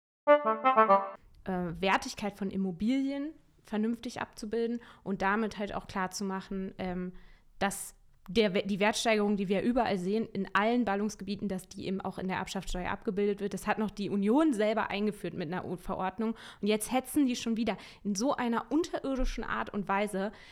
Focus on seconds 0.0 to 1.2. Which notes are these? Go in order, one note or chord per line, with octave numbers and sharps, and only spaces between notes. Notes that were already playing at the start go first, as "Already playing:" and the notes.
D4
A3
C4
A3
G3